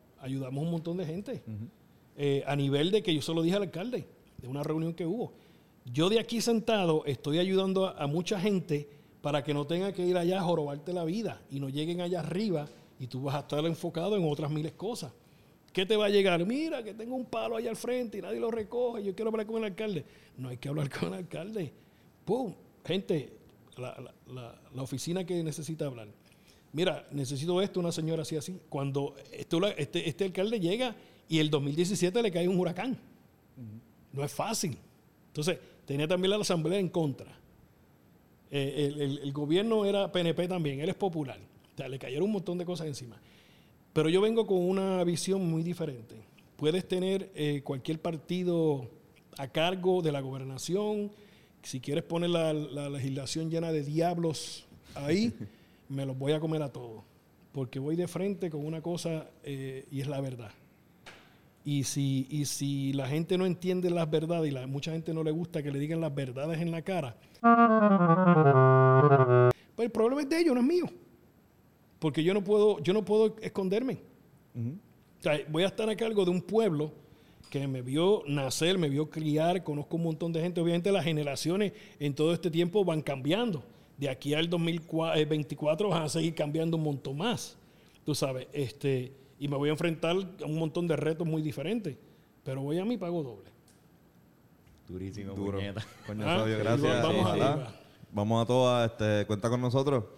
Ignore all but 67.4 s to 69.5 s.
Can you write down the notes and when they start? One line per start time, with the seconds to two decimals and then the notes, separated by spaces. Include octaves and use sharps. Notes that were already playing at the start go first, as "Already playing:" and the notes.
67.44 A#3
67.55 A#3
67.67 A3
67.80 G#3
67.89 G3
67.98 F3
68.07 E3
68.16 F#3
68.25 F3
68.34 D#3
68.44 C#3
68.53 C3
69.01 D3
69.09 C#3
69.17 C3
69.25 B2